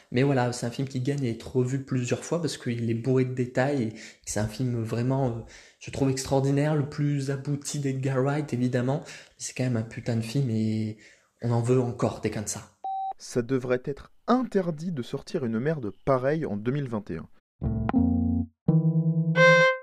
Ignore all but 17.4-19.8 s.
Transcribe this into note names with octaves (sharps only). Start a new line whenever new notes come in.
D1 C2 A2
F2 A#3 C4
D#3 E3
C5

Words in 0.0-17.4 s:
Mais voilà, c'est un film qui gagne à être revu plusieurs fois parce qu'il est bourré de détails et c'est un film vraiment, je trouve extraordinaire, le plus abouti d'Edgar Wright évidemment. C'est quand même un putain de film et on en veut encore des comme ça. Ça devrait être interdit de sortir une merde pareille en 2021.